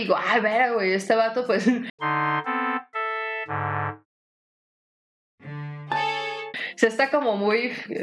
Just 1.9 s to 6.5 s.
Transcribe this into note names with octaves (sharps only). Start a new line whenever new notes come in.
D3 D#4 C6
B3 C4 A4
A4 E5
G#2 D3
D3
G#4 A4 C#5 A5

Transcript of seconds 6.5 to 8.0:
se está como muy,